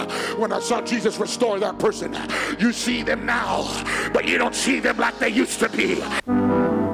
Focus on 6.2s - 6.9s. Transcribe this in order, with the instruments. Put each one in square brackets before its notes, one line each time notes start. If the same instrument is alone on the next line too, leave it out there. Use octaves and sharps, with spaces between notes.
[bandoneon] G2 [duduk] B3
[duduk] B3
[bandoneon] E3 G3
[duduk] B3
[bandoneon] G2 [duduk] A3